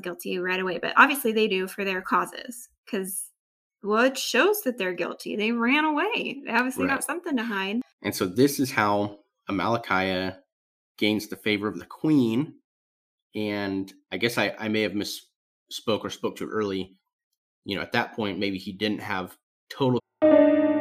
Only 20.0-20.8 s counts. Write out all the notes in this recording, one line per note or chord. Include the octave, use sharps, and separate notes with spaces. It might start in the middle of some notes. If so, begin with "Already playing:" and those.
D#4
D4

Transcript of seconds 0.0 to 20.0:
guilty right away, but obviously they do for their causes because well, it shows that they're guilty. They ran away. They obviously right. got something to hide. And so this is how Amalickiah gains the favor of the queen. And I guess I, I may have misspoke or spoke too early. You know, at that point, maybe he didn't have total